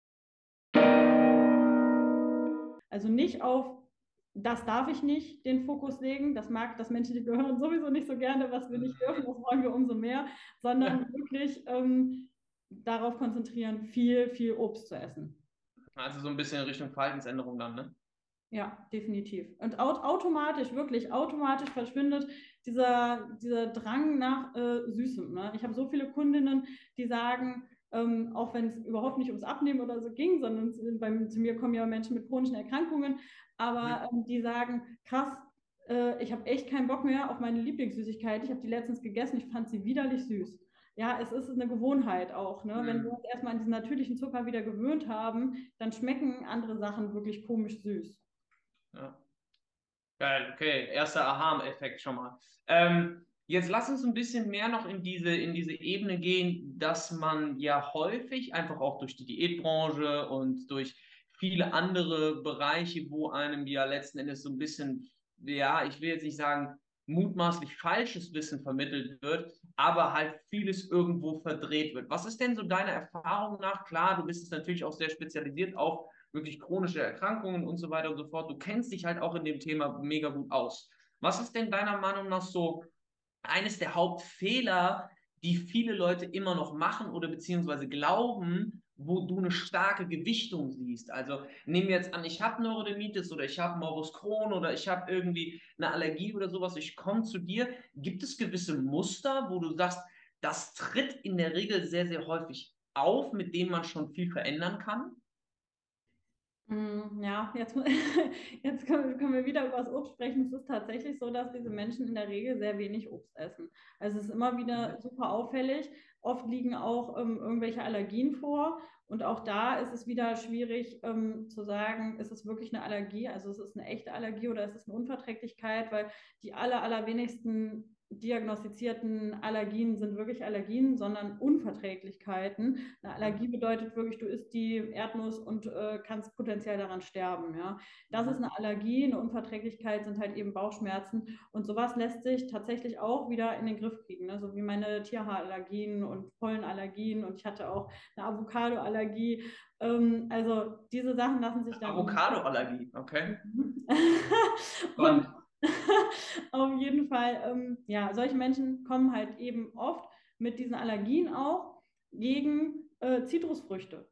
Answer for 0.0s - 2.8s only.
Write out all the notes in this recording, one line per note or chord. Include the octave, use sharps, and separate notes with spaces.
B3 D#4 A#4 D5 D#5 G5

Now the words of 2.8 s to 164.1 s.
Also nicht auf das darf ich nicht den Fokus legen. Das mag das menschliche Gehirn sowieso nicht so gerne, was wir nicht dürfen, das wollen wir umso mehr, sondern wirklich ähm, darauf konzentrieren, viel, viel Obst zu essen. Also so ein bisschen in Richtung Verhaltensänderung dann, ne? Ja, definitiv. Und aut automatisch, wirklich automatisch verschwindet dieser, dieser Drang nach äh, Süßem. Ne? Ich habe so viele Kundinnen, die sagen, ähm, auch wenn es überhaupt nicht ums Abnehmen oder so ging, sondern bei, zu mir kommen ja Menschen mit chronischen Erkrankungen, aber ähm, die sagen, krass, äh, ich habe echt keinen Bock mehr auf meine Lieblingssüßigkeit. Ich habe die letztens gegessen, ich fand sie widerlich süß ja, es ist eine Gewohnheit auch. Ne? Mhm. Wenn wir uns erstmal an diesen natürlichen Zucker wieder gewöhnt haben, dann schmecken andere Sachen wirklich komisch süß. Ja. Geil, okay. Erster Aha-Effekt schon mal. Ähm, jetzt lass uns ein bisschen mehr noch in diese, in diese Ebene gehen, dass man ja häufig einfach auch durch die Diätbranche und durch viele andere Bereiche, wo einem ja letzten Endes so ein bisschen, ja, ich will jetzt nicht sagen, mutmaßlich falsches Wissen vermittelt wird, aber halt vieles irgendwo verdreht wird. Was ist denn so deiner Erfahrung nach? Klar, du bist es natürlich auch sehr spezialisiert auf wirklich chronische Erkrankungen und so weiter und so fort. Du kennst dich halt auch in dem Thema mega gut aus. Was ist denn deiner Meinung nach so eines der Hauptfehler, die viele Leute immer noch machen oder beziehungsweise glauben, wo du eine starke Gewichtung siehst. Also nehmen wir jetzt an, ich habe Neurodermitis oder ich habe Morbus Crohn oder ich habe irgendwie eine Allergie oder sowas, ich komme zu dir. Gibt es gewisse Muster, wo du sagst, das tritt in der Regel sehr, sehr häufig auf, mit denen man schon viel verändern kann? Mm, ja, jetzt, jetzt können, wir wieder über das Obst sprechen. Es ist tatsächlich so, dass diese Menschen in der Regel sehr wenig Obst essen. Also es ist immer wieder super auffällig. Oft liegen auch ähm, irgendwelche Allergien vor. Und auch da ist es wieder schwierig ähm, zu sagen, ist es wirklich eine Allergie? Also ist es eine echte Allergie oder ist es eine Unverträglichkeit? Weil die aller, allerwenigsten diagnostizierten Allergien sind wirklich Allergien, sondern Unverträglichkeiten. Eine Allergie bedeutet wirklich, du isst die Erdnuss und äh, kannst potenziell daran sterben. Ja? Das ist eine Allergie, eine Unverträglichkeit sind halt eben Bauchschmerzen und sowas lässt sich tatsächlich auch wieder in den Griff kriegen, ne? so wie meine Tierhaarallergien und Pollenallergien und ich hatte auch eine Avocadoallergie. Ähm, also diese Sachen lassen sich dann... Avocadoallergie, okay. und Auf jeden Fall, ähm, ja, solche Menschen kommen halt eben oft mit diesen Allergien auch gegen äh, Zitrusfrüchte.